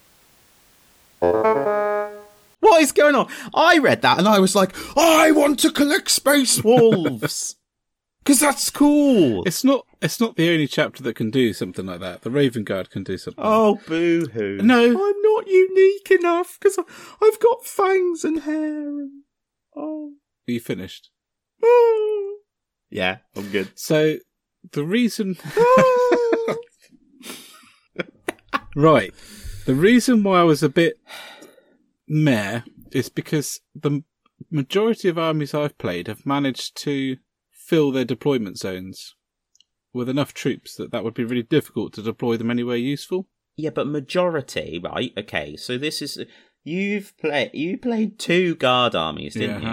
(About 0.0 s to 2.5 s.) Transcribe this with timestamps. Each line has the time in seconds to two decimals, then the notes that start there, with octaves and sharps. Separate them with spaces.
1.22 F2
1.33 A2
1.44 A3
1.55 C#3
1.66 G#3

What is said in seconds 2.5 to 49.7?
What is going on? I read that and I was like, I want to collect space wolves. Cause that's cool. It's not. It's not the only chapter that can do something like that. The Raven Guard can do something. Oh, boo hoo. No. I'm not unique enough because I've got fangs and hair and, oh, Are you finished? oh. Yeah, I'm good. So the reason, right, the reason why I was a bit meh is because the majority of armies I've played have managed to fill their deployment zones with enough troops that that would be really difficult to deploy them anywhere useful. Yeah, but majority, right? Okay, so this is you've played you played two guard armies, didn't Yeah.